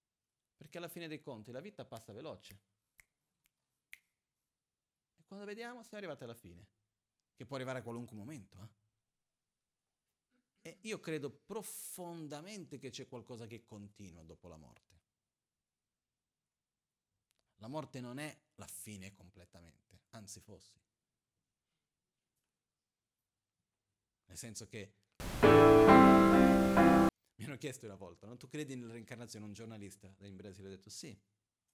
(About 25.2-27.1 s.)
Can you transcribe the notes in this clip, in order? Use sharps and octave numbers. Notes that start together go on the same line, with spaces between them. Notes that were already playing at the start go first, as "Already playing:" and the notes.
A2 E3 A3 D4
G3 C4 E4
G3 C4 F4
E3 G3 C4 F4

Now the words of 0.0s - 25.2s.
Perché alla fine dei conti la vita passa veloce. E quando vediamo siamo arrivati alla fine, che può arrivare a qualunque momento. Eh? E io credo profondamente che c'è qualcosa che continua dopo la morte. La morte non è la fine completamente, anzi fossi. Nel senso che